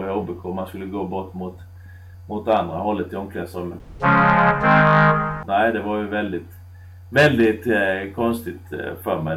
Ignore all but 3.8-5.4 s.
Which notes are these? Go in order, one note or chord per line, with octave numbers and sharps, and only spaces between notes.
C#3 F3 G#3 C#4
D#3 G#3 C4